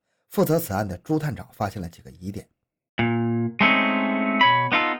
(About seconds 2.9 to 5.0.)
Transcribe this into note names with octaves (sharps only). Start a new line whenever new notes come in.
A#2
G#3 A3 C4 C#4 D#4
B2 C#5 B5
B3 D#4 F4 A4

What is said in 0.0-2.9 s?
负责此案的朱探长发现了几个疑点。